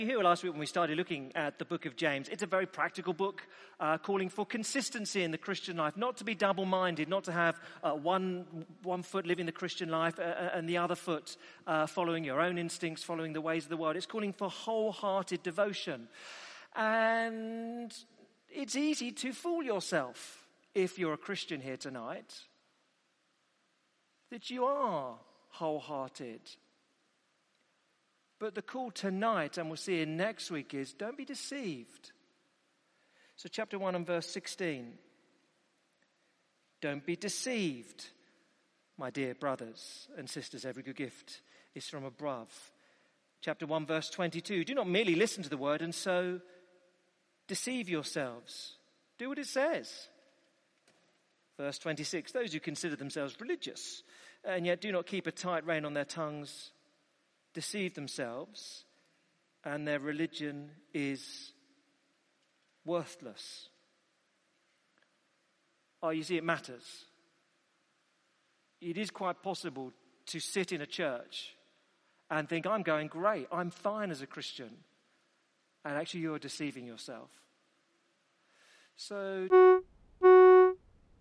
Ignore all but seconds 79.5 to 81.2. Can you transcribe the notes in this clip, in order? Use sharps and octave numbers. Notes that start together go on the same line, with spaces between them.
F#4
F#4